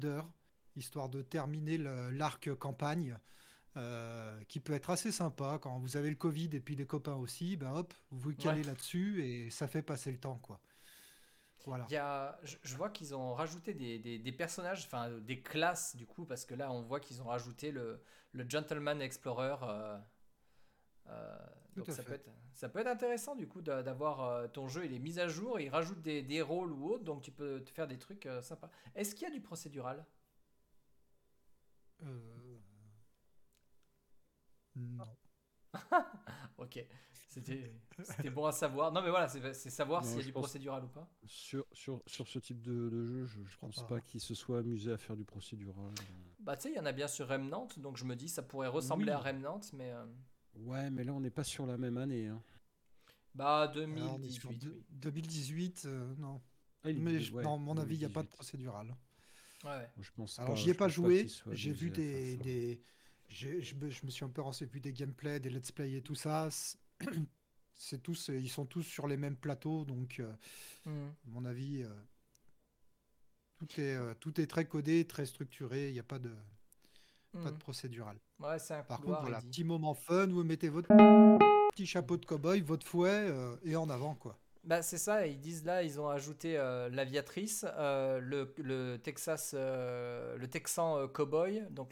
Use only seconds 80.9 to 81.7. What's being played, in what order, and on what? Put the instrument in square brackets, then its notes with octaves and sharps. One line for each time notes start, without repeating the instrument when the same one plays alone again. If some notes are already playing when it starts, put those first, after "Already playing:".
Already playing: [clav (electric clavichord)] G#3 [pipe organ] A3
[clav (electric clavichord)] G#4
G#4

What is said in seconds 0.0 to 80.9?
d'heures, histoire de terminer l'arc campagne, qui peut être assez sympa quand vous avez le Covid et puis les copains aussi. Ben hop, vous vous calez Ouais. là-dessus et ça fait passer le temps, quoi. Voilà. Il y a, je, je vois qu'ils ont rajouté des, des- des personnages, enfin des classes du coup, parce que là on voit qu'ils ont rajouté le, le Gentleman Explorer. euh, euh, donc ça fait. peut, être, ça peut être intéressant du coup d'a- d'avoir euh, ton jeu, il est mis à jour, il rajoute des, des rôles ou autres, donc tu peux te faire des trucs euh, sympas. Est-ce qu'il y a du procédural? Euh, Non. Ok, c'était c'était bon à savoir. Non mais voilà, c'est c'est savoir s'il y a du procédural ou pas. Sur, sur, sur ce type de, de jeu, je, je pense pas. pas qu'il se soit amusé à faire du procédural. Bah tu sais, il y en a bien sur Remnant, donc je me dis ça pourrait ressembler Oui. à Remnant, mais euh, Ouais, mais là, on n'est pas sur la même année. Hein. bah Alors, on est sur 2018. deux- oui. 2018, euh, non. Ah, il- Mais ouais, dans mon avis, il n'y a pas de 2018. procédural. Ouais, ouais. Je pense Alors, j'y ai je pas joué. J'ai vu des, je, me, je me suis un peu renseigné, vu des gameplays, des let's play et tout ça. C'est- tous, ils sont tous sur les mêmes plateaux, donc euh, Mhm. à mon avis, euh, tout est, euh, tout est très codé, très structuré. Il n'y a pas de, pas de Mhm. procédural. Ouais, c'est un Par couloir, contre, voilà, petit moment fun, vous mettez votre